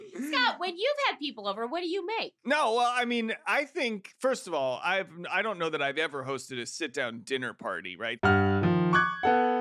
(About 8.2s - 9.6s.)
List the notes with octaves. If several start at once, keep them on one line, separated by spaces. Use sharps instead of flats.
G2 F#5 F6
D#3 F3
C#6 D6 F#6 G#6
B3 A4 F#5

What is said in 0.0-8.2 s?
Scott, when you've had people over, what do you make? No, well, I mean, I think first of all, I've I don't know that I've ever hosted a sit down dinner party, right?